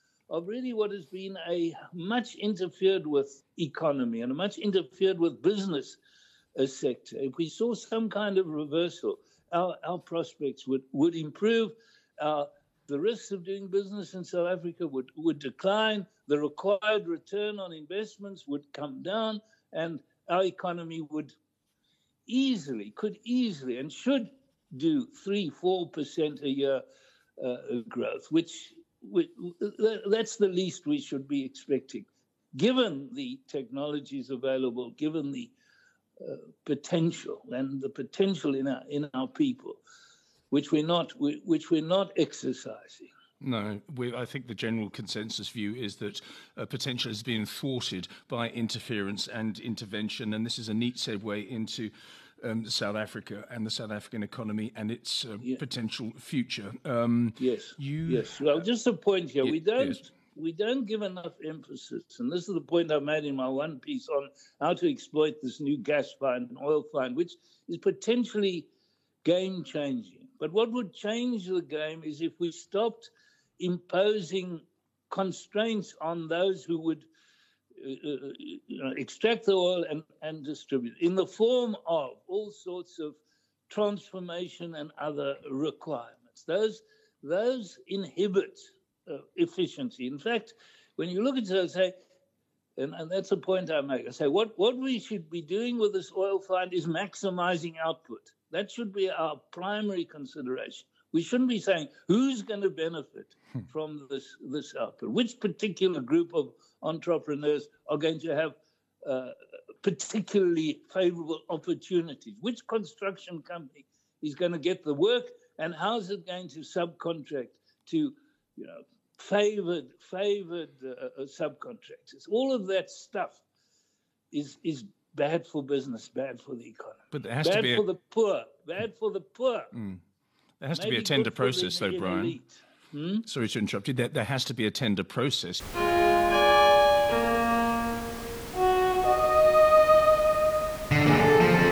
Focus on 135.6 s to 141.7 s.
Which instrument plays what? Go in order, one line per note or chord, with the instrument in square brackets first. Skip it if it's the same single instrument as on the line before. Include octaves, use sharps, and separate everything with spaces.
[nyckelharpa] G#3 F4
D5 G#5
A#3
[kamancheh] F#4
D#5
[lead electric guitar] D3
A#3 G#4
A4
F3
C4 A4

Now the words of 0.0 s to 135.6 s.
of really what has been a much interfered with economy and a much interfered with business uh, sector, if we saw some kind of reversal, our, our prospects would, would improve. Our the risks of doing business in South Africa would, would decline, the required return on investments would come down, and our economy would easily, could easily, and should do three, four percent a year uh, growth, which, which that's the least we should be expecting, given the technologies available, given the uh, potential and the potential in our in our people which we're not which we're not exercising. No, I think the general consensus view is that uh, potential has been thwarted by interference and intervention, and this is a neat segue into um, South Africa and the South African economy and its uh, yeah. potential future. Um, yes, you. Yes. Well, just a point here: we don't. Yes. We don't give enough emphasis, and this is the point I made in my one piece on how to exploit this new gas find and oil find, which is potentially game changing. But what would change the game is if we stopped imposing constraints on those who would uh, uh, you know, extract the oil and, and distribute in the form of all sorts of transformation and other requirements. Those, those inhibit uh, efficiency. In fact, when you look at it, say, and, and that's a point I make. I say what, what we should be doing with this oil find is maximizing output. That should be our primary consideration. We shouldn't be saying who's going to benefit hmm. from this this output. Which particular group of entrepreneurs are going to have uh, particularly favorable opportunities? Which construction company is going to get the work, and how's it going to subcontract to you know favored favored uh, uh subcontractors? All of that stuff is is bad for business, bad for the economy. But there has bad to be for a, the poor, bad for the poor. Mm. There has Maybe to be a tender process, though, Brian. Hmm? Sorry to interrupt you. There, there, has to be a tender process.